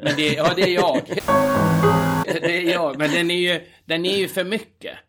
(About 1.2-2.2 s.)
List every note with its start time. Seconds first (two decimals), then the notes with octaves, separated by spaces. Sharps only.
1.28 G#1 C#5
1.55 G#2 E3
1.83 G#1 G#4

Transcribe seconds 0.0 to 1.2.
men det, ja det är jag.